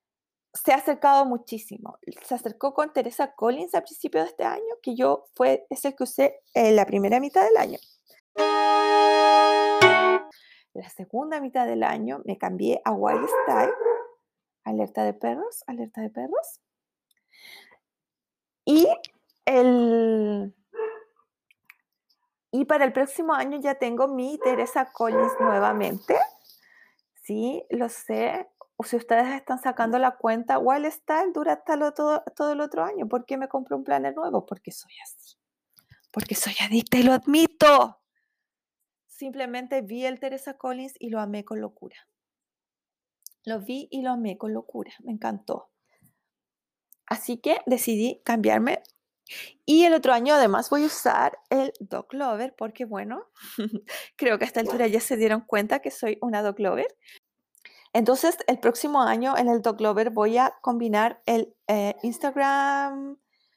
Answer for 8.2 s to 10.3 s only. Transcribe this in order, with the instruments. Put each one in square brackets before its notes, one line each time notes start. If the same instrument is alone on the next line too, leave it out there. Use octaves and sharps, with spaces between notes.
[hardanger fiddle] D#4 G#5 [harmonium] G#4 D#5
[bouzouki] A3 F#4 F#5